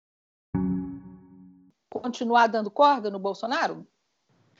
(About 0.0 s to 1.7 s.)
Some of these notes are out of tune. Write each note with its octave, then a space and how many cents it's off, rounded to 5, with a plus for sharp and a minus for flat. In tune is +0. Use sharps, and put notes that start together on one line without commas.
F#3 +0 C#4 +0